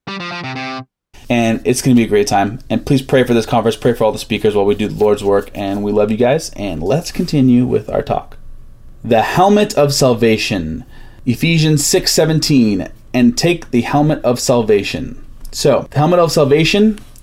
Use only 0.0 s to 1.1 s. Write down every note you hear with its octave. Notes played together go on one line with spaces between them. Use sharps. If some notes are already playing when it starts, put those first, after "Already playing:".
G3
F3
F3
C3
C3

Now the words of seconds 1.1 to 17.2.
and it's going to be a great time. And please pray for this conference, pray for all the speakers while we do the Lord's work. And we love you guys. And let's continue with our talk. The helmet of salvation, Ephesians six seventeen, and take the helmet of salvation. So, the helmet of salvation.